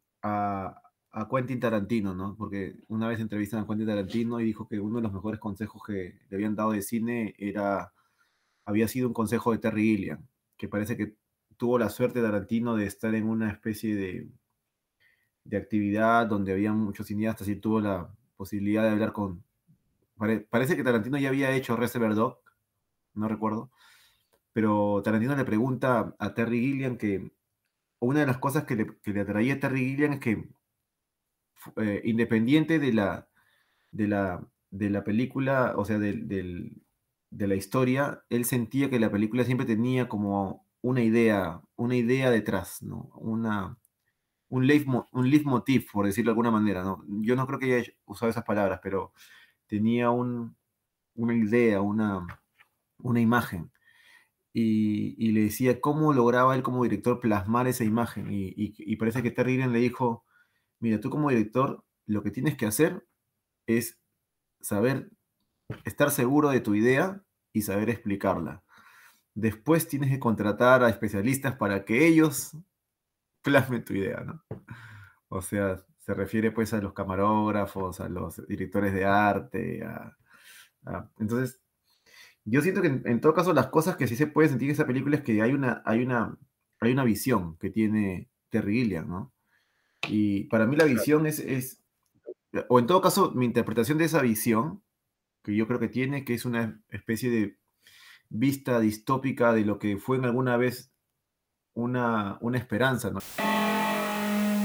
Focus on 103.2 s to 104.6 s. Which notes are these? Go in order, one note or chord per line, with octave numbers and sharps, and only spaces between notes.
G#3 A5